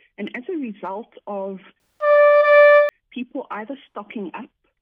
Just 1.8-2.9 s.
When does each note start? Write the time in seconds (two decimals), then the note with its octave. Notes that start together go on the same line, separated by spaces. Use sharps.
2.03 D5
2.43 D5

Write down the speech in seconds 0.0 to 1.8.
And as a result of